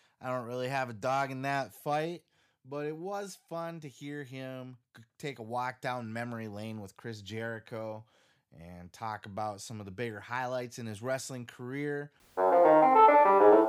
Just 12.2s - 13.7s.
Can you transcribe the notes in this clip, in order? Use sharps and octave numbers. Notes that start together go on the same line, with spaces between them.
F#2
F3
D#3
C4
A4
D4
G3
G#2
A2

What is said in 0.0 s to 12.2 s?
I don't really have a dog in that fight, but it was fun to hear him take a walk down memory lane with Chris Jericho and talk about some of the bigger highlights in his wrestling career.